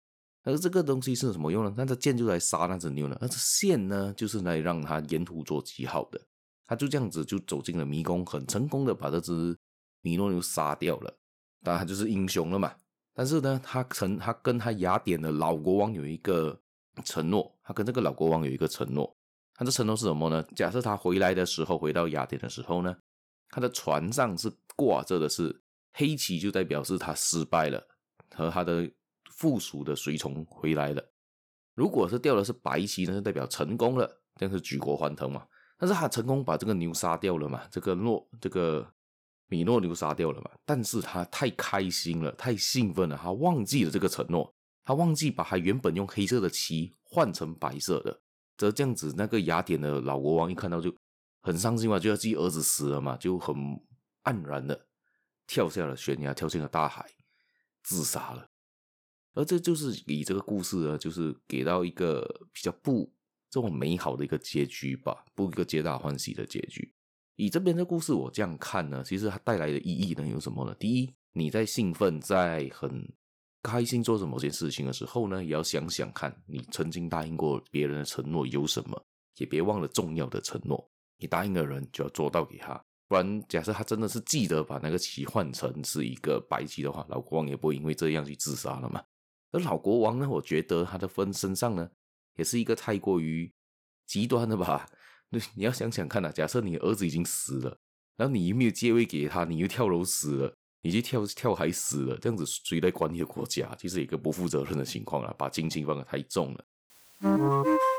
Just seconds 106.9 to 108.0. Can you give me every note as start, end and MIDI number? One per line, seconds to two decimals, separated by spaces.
107.23 107.36 55
107.23 107.48 63
107.37 107.59 49
107.50 107.61 85
107.64 107.76 63
107.64 107.95 72
107.80 107.90 84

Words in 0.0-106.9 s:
而这个东西是什么用呢？那这剑就来杀那只牛了，而这线呢，就是来让他沿途做记号的。他就这样子就走进了迷宫，很成功的把这只米诺牛杀掉了。当然，他就是英雄了嘛。但是呢，他曾他跟他雅典的老国王有一个承诺，他跟这个老国王有一个承诺。他的承诺是什么呢？假设他回来的时候，回到雅典的时候呢，他的船上是挂着的是黑旗，就代表是他失败了，和他的。附属的随从回来了，如果是掉的是白旗，那就代表成功了，这样是举国欢腾嘛。但是他成功把这个牛杀掉了嘛，这个诺这个米诺牛杀掉了嘛。但是他太开心了，太兴奋了，他忘记了这个承诺，他忘记把他原本用黑色的旗换成白色的。则这样子，那个雅典的老国王一看到就很伤心嘛，就要自己儿子死了嘛，就很黯然的跳下了悬崖，跳进了大海，自杀了。而这就是以这个故事呢，就是给到一个比较不这么美好的一个结局吧，不一个皆大欢喜的结局。以这边的故事我这样看呢，其实它带来的意义呢有什么呢？第一，你在兴奋、在很开心做着某件事情的时候呢，也要想想看你曾经答应过别人的承诺有什么，也别忘了重要的承诺。你答应的人就要做到给他，不然假设他真的是记得把那个棋换成是一个白棋的话，老国王也不会因为这样去自杀了嘛。而老国王呢，我觉得他的分身上呢，也是一个太过于极端的吧。对， 你要想想看啊，假设你儿子已经死了，然后你又没有借位给他，你又跳楼死了，你去跳跳海死了，这样子谁来管你的国家？其实一个不负责任的情况了，把亲情放得太重了。